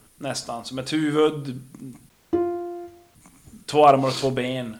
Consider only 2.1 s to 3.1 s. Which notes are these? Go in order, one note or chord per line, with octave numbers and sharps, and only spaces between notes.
F4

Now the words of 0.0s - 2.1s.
nästan. Som ett huvud,